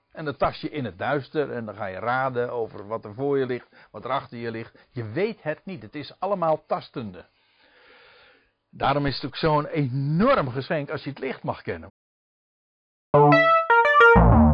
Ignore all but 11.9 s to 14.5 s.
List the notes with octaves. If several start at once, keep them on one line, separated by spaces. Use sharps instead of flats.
D3
E5
A#4
D5
A#4
A#1
D#2